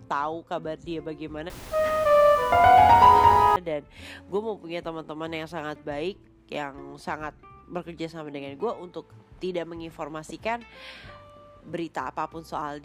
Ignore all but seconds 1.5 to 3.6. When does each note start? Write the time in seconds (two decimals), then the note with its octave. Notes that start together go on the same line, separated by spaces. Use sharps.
1.72 D#5
2.05 D5
2.37 B4
2.52 F5
2.64 F#5
2.78 G#5
2.89 A#5
3.02 G#4 B5
3.24 A#5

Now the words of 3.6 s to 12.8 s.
dan gue mau punya teman-teman yang sangat baik yang sangat bekerja sama dengan gue untuk tidak menginformasikan berita apa pun soal